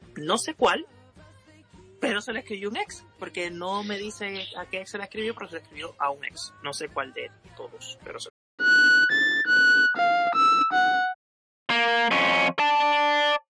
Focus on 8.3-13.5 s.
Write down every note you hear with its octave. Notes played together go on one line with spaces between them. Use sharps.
F#6
A6
F#6
F5
E6
F#5
A#3
F2 C#4
D5 A5